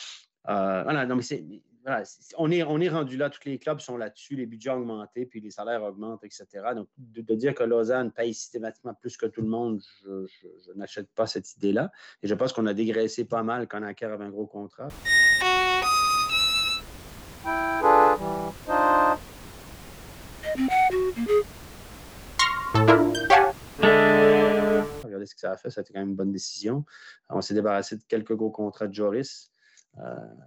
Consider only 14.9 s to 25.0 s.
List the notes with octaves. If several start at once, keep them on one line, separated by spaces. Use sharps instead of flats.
A#6
F#4
D#6
E6
E4 G5
D4 F4 G#4 A4 B4
E3 G3
D4 D#4 F4 C5 D#5
D#5
C4
F#5
F#4
A#3
G#4
C6 C#6 F6 A#6
A2 A4
D4 E4 F4 A#4
G6
G4 C#5 F5 F#5 G#5 A5
D3 G#3 A4 E5